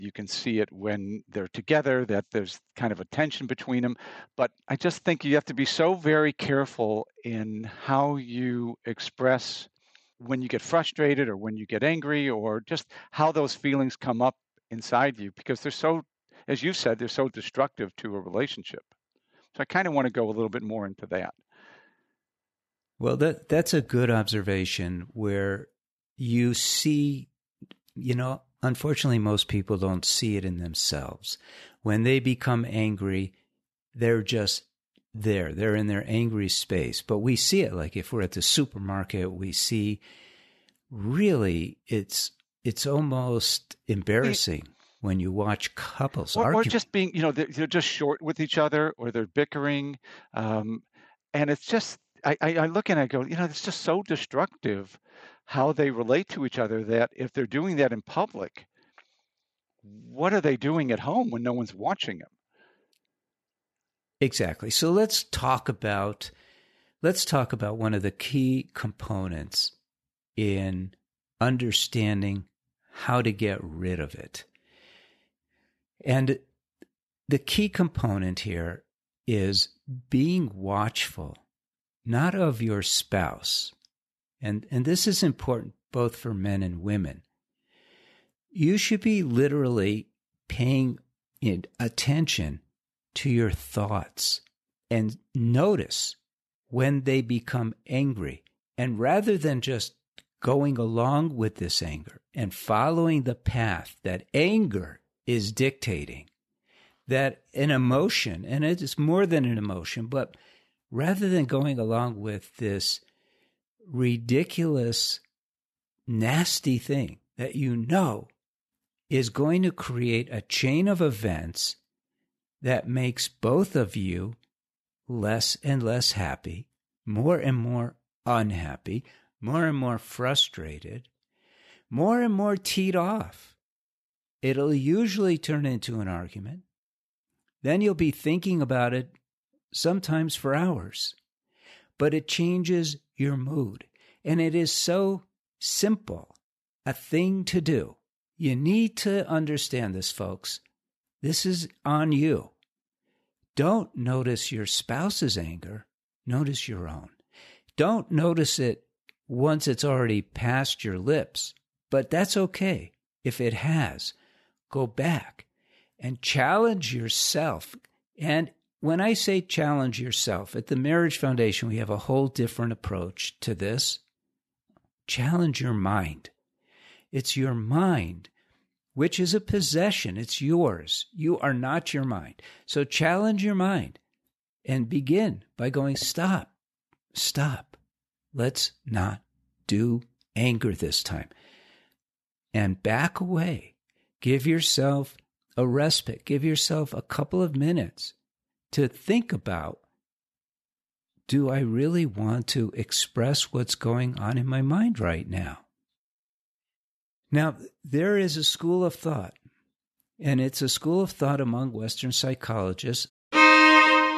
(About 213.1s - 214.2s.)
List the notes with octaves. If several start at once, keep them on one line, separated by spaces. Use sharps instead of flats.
D#4 C5